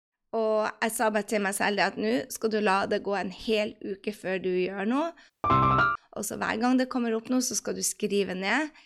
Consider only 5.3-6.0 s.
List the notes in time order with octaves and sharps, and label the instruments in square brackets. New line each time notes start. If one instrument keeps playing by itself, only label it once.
[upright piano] D6
C2 C6 E6
D6
E6
D6 F6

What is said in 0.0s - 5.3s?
Og jeg sa bare til meg selv at nå skal du la det gå en hel uke før du gjør noe,